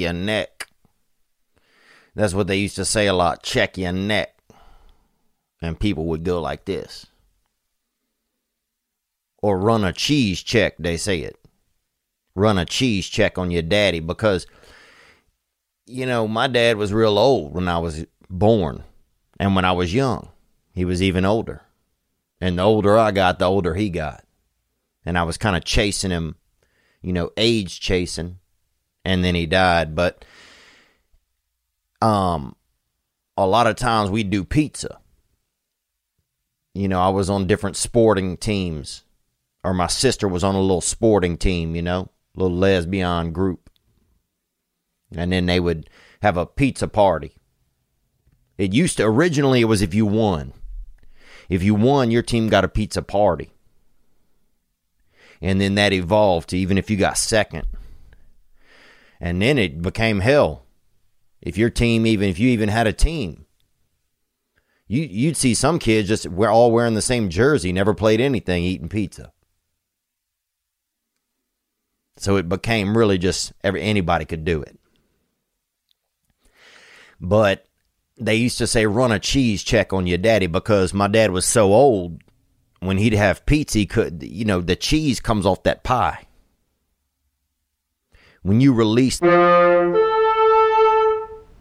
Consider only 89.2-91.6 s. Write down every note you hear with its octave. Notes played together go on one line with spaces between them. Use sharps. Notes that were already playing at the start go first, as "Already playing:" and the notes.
F3
A4